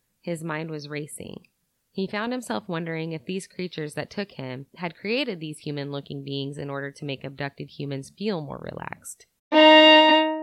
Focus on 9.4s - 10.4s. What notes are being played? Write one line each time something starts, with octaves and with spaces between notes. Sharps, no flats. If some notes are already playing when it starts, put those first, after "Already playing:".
D#4 A#5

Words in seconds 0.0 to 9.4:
His mind was racing. He found himself wondering if these creatures that took him had created these human looking beings in order to make abducted humans feel more relaxed.